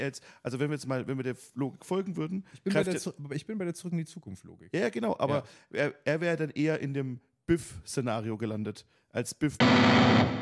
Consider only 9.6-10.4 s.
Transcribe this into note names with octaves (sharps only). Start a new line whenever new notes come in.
F#2 A2 C3 B3